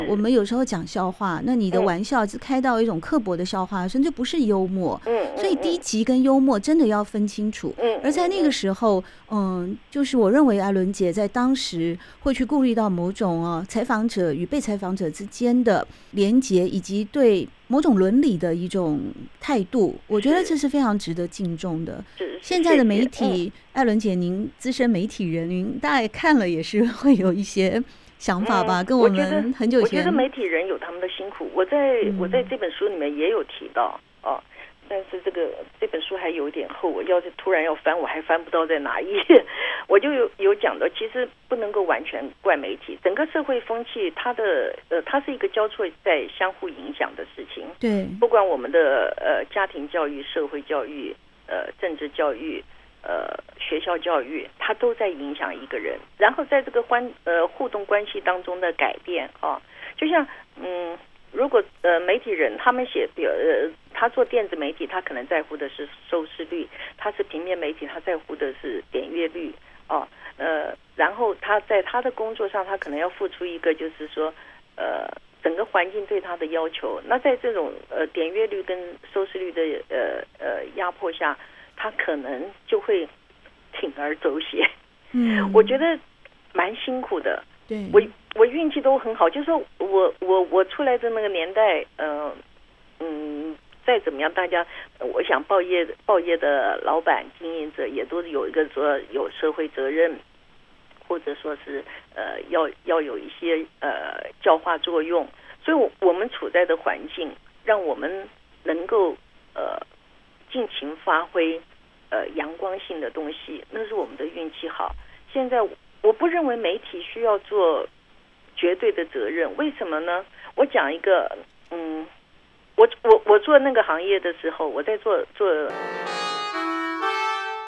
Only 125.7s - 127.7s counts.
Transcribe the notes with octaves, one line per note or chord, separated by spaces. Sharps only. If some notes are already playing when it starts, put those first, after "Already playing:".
Already playing: F#2 D3 F3 A#3 G4 A4
F#4 G#4
E4 F#4
G4 A4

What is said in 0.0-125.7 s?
我们有时候讲笑话，那你的玩笑是开到一种刻薄的笑话，甚至不是幽默。所以低级跟幽默真的要分清楚。而在那个时候，嗯，就是我认为艾伦姐在当时会去顾虑到某种啊，采访者与被采访者之间的连结，以及对某种伦理的一种态度，我觉得这是非常值得敬重的。现在的媒体，艾伦姐，您资深媒体人，您大概看了也是会有一些想法吧？跟我们很久以前，我觉得媒体人有他们的辛苦。我在我在这本书里面也有提到哦。但是这个这本书还有点厚，我要是突然要翻，我还翻不到在哪一页。我就有有讲到，其实不能够完全怪媒体，整个社会风气，它的呃，它是一个交错在相互影响的事情。对，不管我们的呃家庭教育、社会教育、呃政治教育、呃学校教育，它都在影响一个人。然后在这个关呃互动关系当中的改变啊，就像嗯。如果呃媒体人他们写比如呃他做电子媒体，他可能在乎的是收视率；他是平面媒体，他在乎的是点阅率哦。呃，然后他在他的工作上，他可能要付出一个就是说呃整个环境对他的要求。那在这种呃点阅率跟收视率的呃呃压迫下，他可能就会铤而走险。嗯，我觉得蛮辛苦的。我我运气都很好，就是我我我出来的那个年代，嗯、呃、嗯，再怎么样，大家，我想报业报业的老板经营者也都是有一个说有社会责任，或者说是呃要要有一些呃教化作用，所以我我们处在的环境，让我们能够呃尽情发挥呃阳光性的东西，那是我们的运气好。现在。我不认为媒体需要做绝对的责任，为什么呢？我讲一个，嗯，我我我做那个行业的时候，我在做做